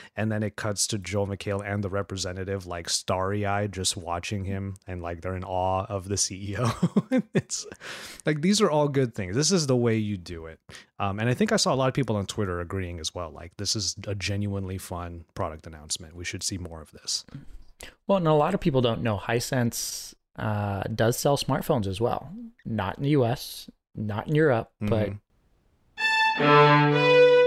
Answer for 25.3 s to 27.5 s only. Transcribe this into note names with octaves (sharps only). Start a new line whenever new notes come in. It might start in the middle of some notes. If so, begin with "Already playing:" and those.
A5
D3
B4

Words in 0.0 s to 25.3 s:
and then it cuts to Joel McHale and the representative like starry eyed, just watching him, and like they're in awe of the CEO. it's like these are all good things. This is the way you do it, um, and I think I saw a lot of people on Twitter agreeing as well. Like this is a genuinely fun product announcement. We should see more of this. Well, and a lot of people don't know Hisense uh, does sell smartphones as well. Not in the U.S., not in Europe, Mhm.